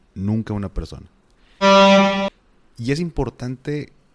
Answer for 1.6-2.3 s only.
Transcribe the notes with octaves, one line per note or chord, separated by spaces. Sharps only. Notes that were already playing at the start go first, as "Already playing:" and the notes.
Already playing: G3